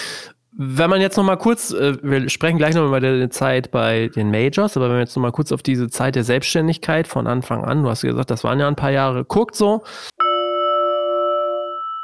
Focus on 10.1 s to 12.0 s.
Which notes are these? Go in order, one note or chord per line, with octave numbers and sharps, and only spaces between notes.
F4 D5 E6